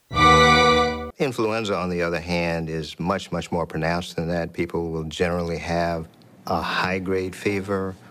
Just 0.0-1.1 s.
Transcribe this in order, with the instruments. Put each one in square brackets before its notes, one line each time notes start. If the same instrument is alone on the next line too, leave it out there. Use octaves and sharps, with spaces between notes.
[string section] D#2 B4 F#5 D6 B6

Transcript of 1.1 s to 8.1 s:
Influenza, on the other hand, is much, much more pronounced than that. People will generally have a high grade fever,